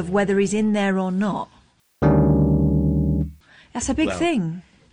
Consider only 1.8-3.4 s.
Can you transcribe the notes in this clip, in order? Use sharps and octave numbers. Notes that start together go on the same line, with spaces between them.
D2 D#3 G3 C#4 D4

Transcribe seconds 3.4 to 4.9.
that's a big Well, thing.